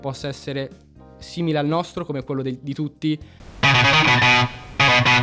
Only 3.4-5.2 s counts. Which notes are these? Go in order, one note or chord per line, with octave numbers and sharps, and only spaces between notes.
C#3
B2
C#3
D#3
B2
B2
C#3
B2
B2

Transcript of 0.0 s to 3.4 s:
possa essere simile al nostro, come quello de- di tutti,